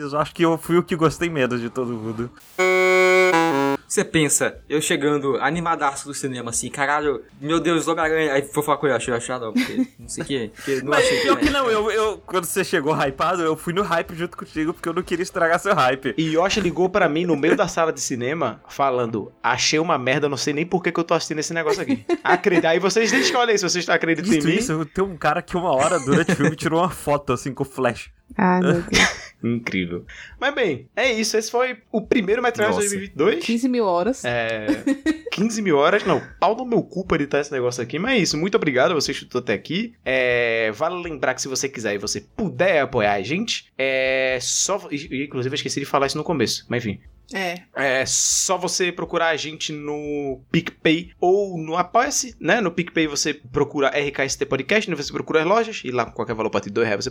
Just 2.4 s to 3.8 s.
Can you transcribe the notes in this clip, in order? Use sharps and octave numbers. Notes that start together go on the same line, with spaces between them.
F#3
E3
C#3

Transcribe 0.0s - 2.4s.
eu acho que eu fui o que gostei menos de todo mundo.